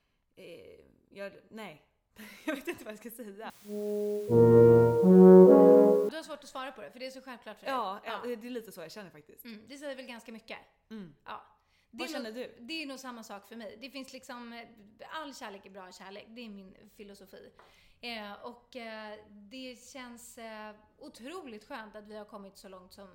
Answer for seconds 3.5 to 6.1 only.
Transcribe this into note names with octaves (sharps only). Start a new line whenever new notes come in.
G#3
E2 A#2 A#4
F#3 A#4
G#3 C#4 B4